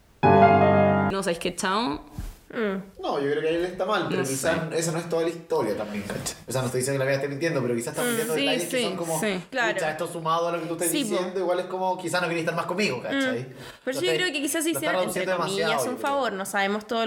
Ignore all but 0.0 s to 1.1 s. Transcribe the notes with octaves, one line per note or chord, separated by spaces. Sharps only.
G2 D3 G3 G#5
F5
D#5